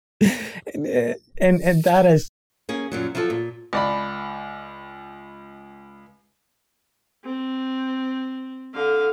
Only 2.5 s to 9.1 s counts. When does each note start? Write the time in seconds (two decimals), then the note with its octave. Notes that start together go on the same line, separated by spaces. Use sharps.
2.69 A#3 C#4 G#4
2.92 F#2 A#2 F#3
3.15 F3 F#3 E4 F4 A4
3.30 A#2
3.73 C#2 D5 B5
7.24 C4
8.74 D3 F5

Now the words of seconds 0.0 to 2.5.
And, and, and that is,